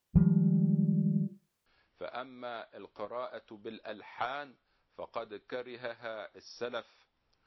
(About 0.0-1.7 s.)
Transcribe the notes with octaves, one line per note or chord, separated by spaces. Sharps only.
D#3 F3 G3 G#3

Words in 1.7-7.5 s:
فأما القراءة بالألحان فقد كرهها السلف.